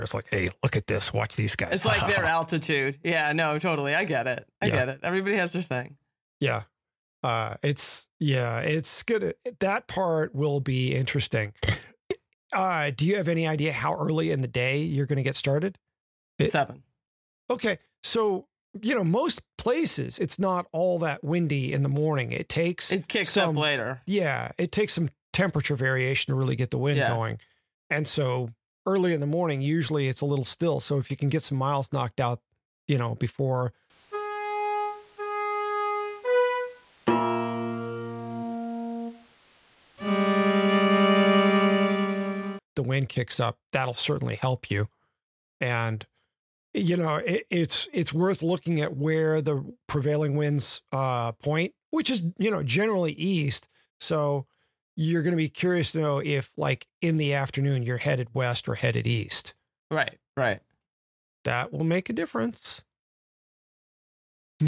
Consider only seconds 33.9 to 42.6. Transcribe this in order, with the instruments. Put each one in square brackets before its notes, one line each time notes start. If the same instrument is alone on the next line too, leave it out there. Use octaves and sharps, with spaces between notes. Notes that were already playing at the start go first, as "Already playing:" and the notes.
[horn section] G#4
G#4
B4
[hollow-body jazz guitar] A#2 [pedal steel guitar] A#3 A#4 E5 [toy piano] F4
[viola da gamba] G3 G#3 D5